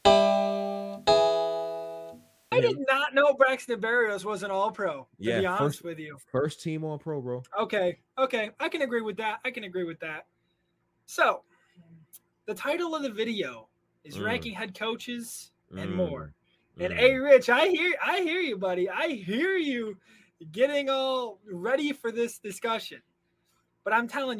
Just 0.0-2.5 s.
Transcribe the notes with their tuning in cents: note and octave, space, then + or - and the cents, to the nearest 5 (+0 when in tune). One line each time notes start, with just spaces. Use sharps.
G3 +20 E4 +5 G4 +25
E3 +0 G#4 +0